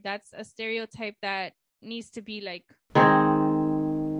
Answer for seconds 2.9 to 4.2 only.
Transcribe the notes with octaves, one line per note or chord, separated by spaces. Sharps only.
D#3 G#3 C4 G#4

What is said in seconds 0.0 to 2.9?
That's a stereotype that needs to be like